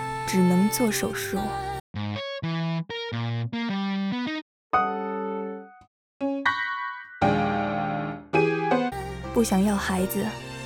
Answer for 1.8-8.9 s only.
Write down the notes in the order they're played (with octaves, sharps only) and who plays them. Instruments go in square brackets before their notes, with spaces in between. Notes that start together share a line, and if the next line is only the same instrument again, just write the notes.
[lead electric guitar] G#2
C#5
E3
A#4
A#2
A#3
G3
B3
D#4
[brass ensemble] G3 C#4 A4 [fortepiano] F#5 D#6
[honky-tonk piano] C#4
B5 C#6 F#6 G6 A#6 B6
A#1 D#2 G#3 D5 G5
E3 G4 G#4 D#7
B3 C5 F#5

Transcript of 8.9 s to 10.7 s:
不想要孩子，